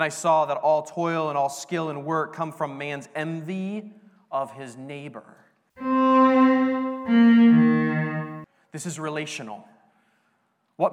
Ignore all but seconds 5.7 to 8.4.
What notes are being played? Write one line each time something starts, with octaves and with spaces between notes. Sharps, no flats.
C4
A#3
D#3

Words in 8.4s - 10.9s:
This is relational. What